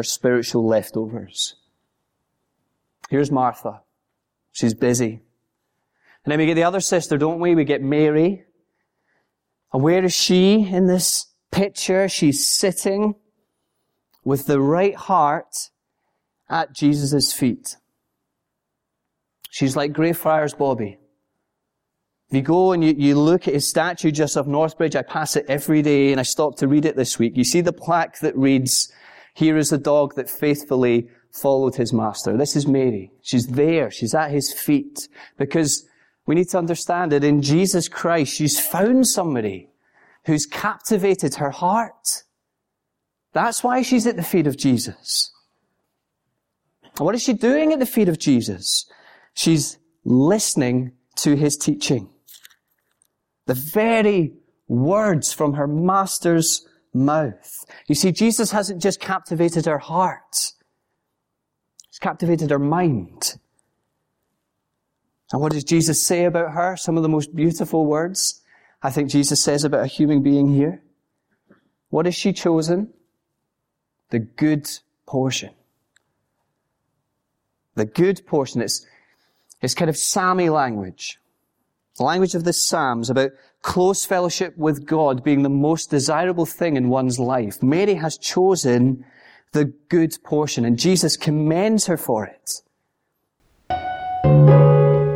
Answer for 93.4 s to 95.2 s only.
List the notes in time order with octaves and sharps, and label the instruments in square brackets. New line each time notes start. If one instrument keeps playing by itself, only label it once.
[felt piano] F#5
[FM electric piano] D2 [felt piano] C5
[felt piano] G#4 B4 C#5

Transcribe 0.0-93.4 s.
spiritual leftovers. Here's Martha. She's busy. And then we get the other sister, don't we? We get Mary. And where is she in this picture? She's sitting with the right heart at Jesus' feet. She's like Greyfriars Bobby. If you go and you, you look at his statue just off North Bridge, I pass it every day and I stop to read it this week. You see the plaque that reads, here is the dog that faithfully followed his master. This is Mary. She's there. She's at his feet. Because we need to understand that in Jesus Christ, she's found somebody who's captivated her heart. That's why she's at the feet of Jesus. And what is she doing at the feet of Jesus? She's listening to his teaching. The very words from her master's mouth. You see, Jesus hasn't just captivated her heart. He's captivated her mind. And what does Jesus say about her? Some of the most beautiful words I think Jesus says about a human being here. What has she chosen? the good portion. The good portion. It's, it's kind of Sammy language. The language of the Psalms about close fellowship with God being the most desirable thing in one's life. Mary has chosen the good portion and Jesus commends her for it.